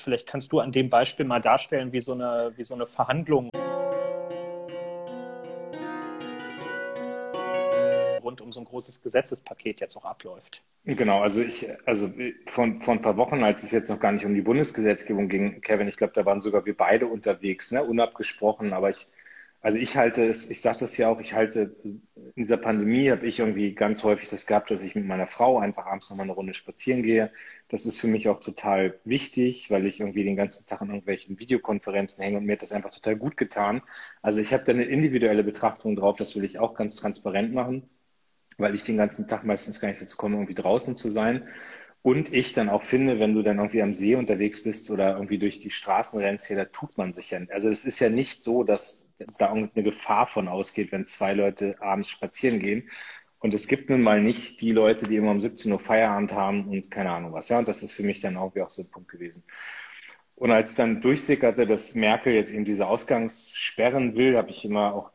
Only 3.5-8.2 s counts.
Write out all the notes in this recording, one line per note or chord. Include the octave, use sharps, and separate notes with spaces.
F3 C#4
F3
F3
F3
B3
F3
D#4
B3 F4
G#4
B3 A#4
B4
A#4
F#3 B4
B3
F#3 B4
C#5
B2 B4
A#4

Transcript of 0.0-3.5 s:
Vielleicht kannst du an dem Beispiel mal darstellen, wie so eine, wie so eine Verhandlung